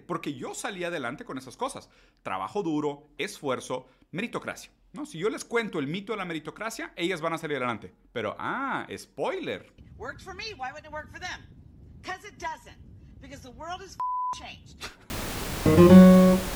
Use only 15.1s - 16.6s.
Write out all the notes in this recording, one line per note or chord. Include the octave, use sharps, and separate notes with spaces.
D#3
F3
F#3